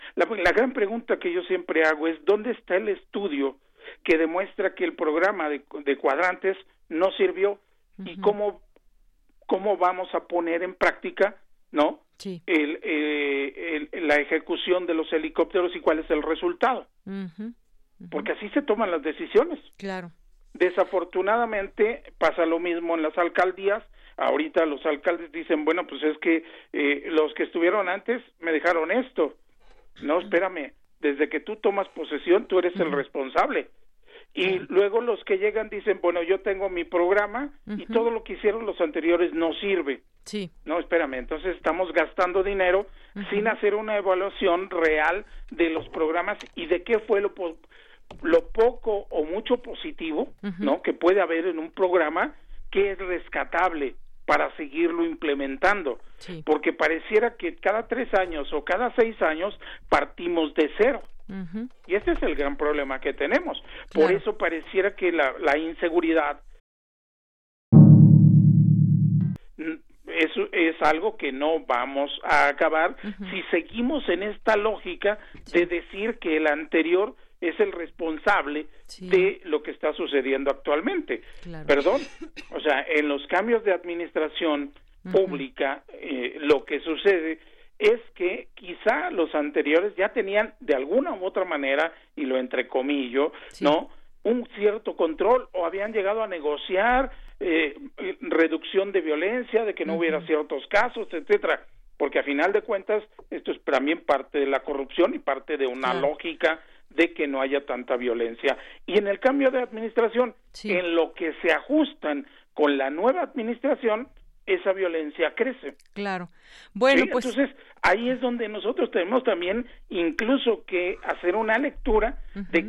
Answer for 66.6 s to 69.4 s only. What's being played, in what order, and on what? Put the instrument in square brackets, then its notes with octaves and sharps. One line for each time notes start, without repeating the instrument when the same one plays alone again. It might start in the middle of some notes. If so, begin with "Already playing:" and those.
[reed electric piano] A2 D3 D#3 F#3